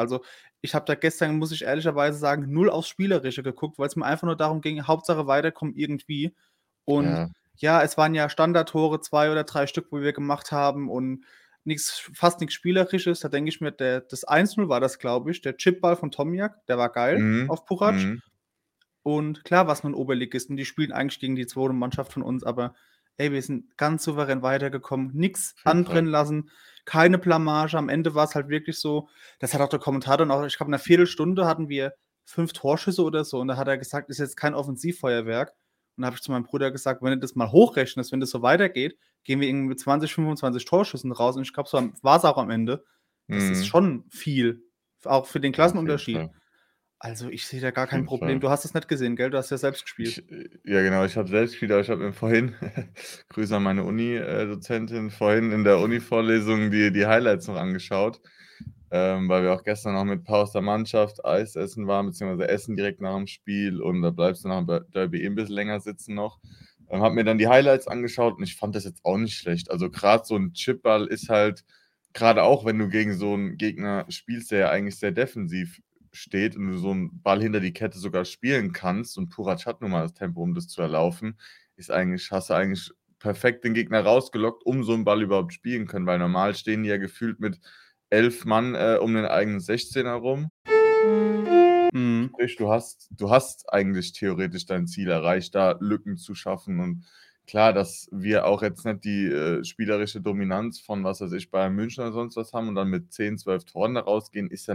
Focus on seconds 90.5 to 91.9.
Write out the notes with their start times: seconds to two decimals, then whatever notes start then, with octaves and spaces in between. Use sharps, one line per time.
90.67 A4
91.02 G#3
91.48 F4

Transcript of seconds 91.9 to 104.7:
Mhm. Sprich, du hast du hast eigentlich theoretisch dein Ziel erreicht, da Lücken zu schaffen und klar, dass wir auch jetzt nicht die, äh, spielerische Dominanz von, was weiß ich, Bayern München oder sonst was haben und dann mit 10, 12 Toren da rausgehen, ist ja